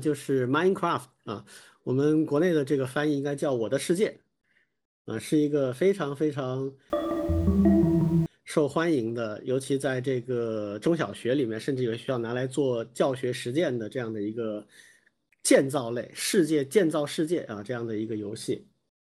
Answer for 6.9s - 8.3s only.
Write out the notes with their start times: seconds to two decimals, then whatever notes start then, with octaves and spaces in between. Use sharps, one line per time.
6.93 E4 D5
7.11 E4
7.29 E2
7.47 G3
7.65 E4
7.83 E3
8.01 E3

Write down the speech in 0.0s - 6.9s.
就是 Minecraft 啊。我们国内的这个翻译应该叫《我的世界》，啊，是一个非常非常